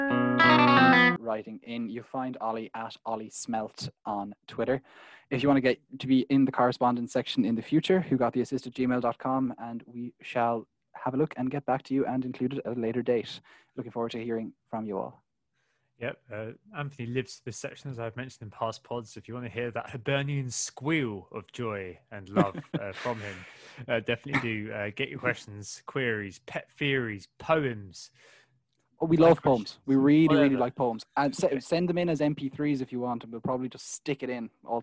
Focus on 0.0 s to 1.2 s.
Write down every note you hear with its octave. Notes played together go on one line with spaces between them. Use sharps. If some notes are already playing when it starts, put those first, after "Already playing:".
Already playing: C#4
B2
E4
B2
D#4
D4
C#4
F3 C4
B3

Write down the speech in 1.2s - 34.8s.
writing in. You find Ollie at Ollie Smelt on Twitter. If you want to get to be in the correspondence section in the future, who got the assist at gmail.com, and we shall have a look and get back to you and include it at a later date. Looking forward to hearing from you all. Yep, uh, Anthony lives this section, as I've mentioned in past pods. If you want to hear that Hibernian squeal of joy and love uh, from him, uh, definitely do uh, get your questions, queries, pet theories, poems, we love poems. We really, really like poems. And se- send them in as MP3s if you want, and we'll probably just stick it in all